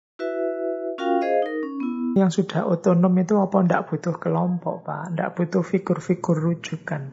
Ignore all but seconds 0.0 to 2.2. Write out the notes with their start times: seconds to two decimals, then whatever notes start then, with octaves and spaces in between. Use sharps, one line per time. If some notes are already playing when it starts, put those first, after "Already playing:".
0.19 E4 F#4 B4 E5
0.98 C#4 F4 F#4 A#4 F5 G5
1.21 G#4 C5 D#5 F5
1.42 D#4 A#4
1.63 C#4
1.80 B3 E4